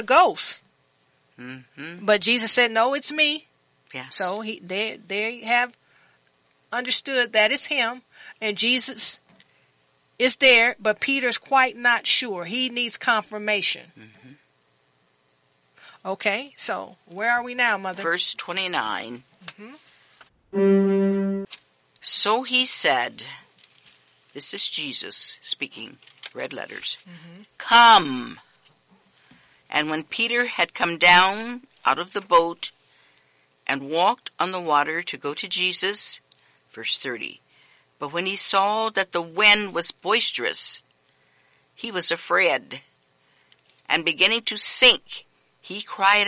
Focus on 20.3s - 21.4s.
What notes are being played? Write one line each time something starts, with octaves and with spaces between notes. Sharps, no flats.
G3
G3